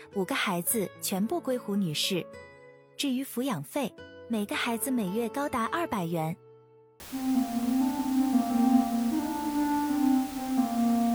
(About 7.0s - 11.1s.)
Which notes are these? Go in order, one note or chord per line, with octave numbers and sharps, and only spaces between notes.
C4
A#3
C4
D4
C4
C4
A#3
C4
A#3
D#4
D4
D4
C4
C4
A#3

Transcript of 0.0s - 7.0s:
五个孩子全部归胡女士。至于抚养费，每个孩子每月高达二百元。